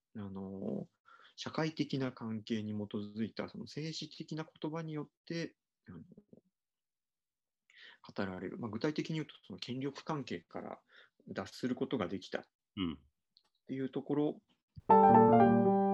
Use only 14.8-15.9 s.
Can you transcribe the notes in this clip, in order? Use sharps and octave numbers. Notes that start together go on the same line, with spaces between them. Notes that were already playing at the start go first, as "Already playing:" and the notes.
G3 A4 A5
G5
A#2
A4 A5
A#2 F5
G4 G5
G3
G3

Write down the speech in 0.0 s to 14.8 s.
あの社会的な関係に基づいたその政治的な言葉によってあの語られる、まあ、具体的に言うとその権力関係から脱することができた。っうん。ていうところ